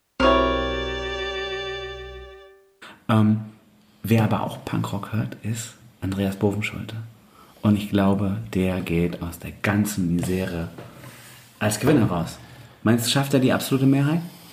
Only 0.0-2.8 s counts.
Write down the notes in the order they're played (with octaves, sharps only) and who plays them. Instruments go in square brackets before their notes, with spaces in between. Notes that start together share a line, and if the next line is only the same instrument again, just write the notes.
[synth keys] B1 [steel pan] C4 E4 [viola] G4 D5 [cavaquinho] A#4 C#5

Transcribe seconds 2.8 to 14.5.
Ähm, wer aber auch Punkrock hört, ist Andreas Bovenschulte. Und ich glaube, der geht aus der ganzen Misere als Gewinner raus. Meinst du, schafft er die absolute Mehrheit?